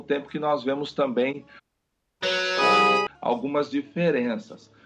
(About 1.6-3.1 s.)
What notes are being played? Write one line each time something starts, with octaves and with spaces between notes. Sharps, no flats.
F#3 B4
C2 G#4 B5 D#6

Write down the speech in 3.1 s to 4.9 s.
algumas diferenças.